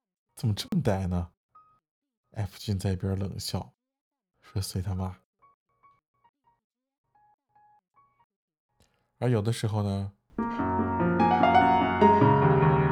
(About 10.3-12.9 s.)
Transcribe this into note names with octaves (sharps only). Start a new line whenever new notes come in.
A#3
F#2
A#3
F3
A#3 G#5
F#5
F#2 F5
F#5
F#2
F#2
G#3 A#5
C#3
D#2
D#2